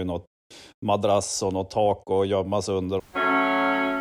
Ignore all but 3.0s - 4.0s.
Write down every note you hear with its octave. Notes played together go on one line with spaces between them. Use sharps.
F#3 A3 C#4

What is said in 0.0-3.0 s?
ju något madrass och något tak att gömma sig under